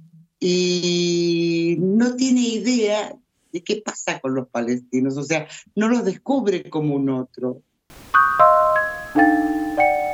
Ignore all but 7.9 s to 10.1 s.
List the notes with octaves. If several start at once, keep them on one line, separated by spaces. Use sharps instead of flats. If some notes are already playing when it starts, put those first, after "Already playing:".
C#6 D#6 F#6 G6
D#5 F5 C6 E6
G#6
D4 D#4 A4 F5 G5 A6
D5 F#5 G5 C#7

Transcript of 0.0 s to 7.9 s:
y no tiene idea de qué pasa con los palestinos, o sea, no los descubre como un otro.